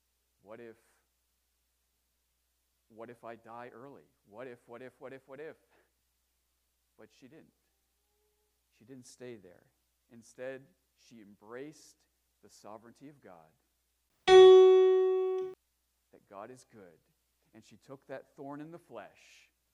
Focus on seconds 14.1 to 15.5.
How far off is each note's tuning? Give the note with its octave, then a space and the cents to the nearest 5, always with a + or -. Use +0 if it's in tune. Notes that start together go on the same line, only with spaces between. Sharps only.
F#4 +20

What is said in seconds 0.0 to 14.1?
What if what if I die early? What if, what if, what if, what if? But she didn't. She didn't stay there. Instead, she embraced the sovereignty of God,